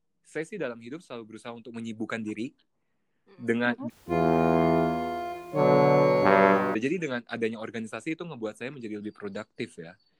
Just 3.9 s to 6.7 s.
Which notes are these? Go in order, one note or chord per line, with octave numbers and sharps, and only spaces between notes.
E2 F4
B2 D3 F#3 C#5
G2